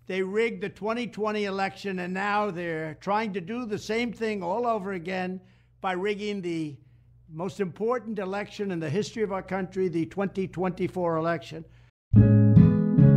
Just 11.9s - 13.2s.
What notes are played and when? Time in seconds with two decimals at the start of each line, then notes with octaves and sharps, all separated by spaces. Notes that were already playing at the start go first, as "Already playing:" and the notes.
12.13 A2 G#3 C#4
12.56 E3 G#3 B3
12.98 C#3 G#3 C#4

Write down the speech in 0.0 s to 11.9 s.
They rigged the 2020 election, and now they're trying to do the same thing all over again by rigging the most important election in the history of our country, the 2024 election,